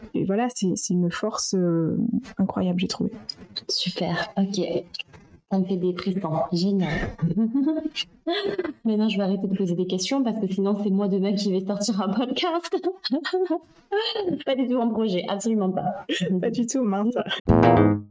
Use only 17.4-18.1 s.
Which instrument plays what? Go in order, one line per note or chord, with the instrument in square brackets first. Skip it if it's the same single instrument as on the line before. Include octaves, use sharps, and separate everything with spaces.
[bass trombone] E2 [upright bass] A2
[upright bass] A#2
G#2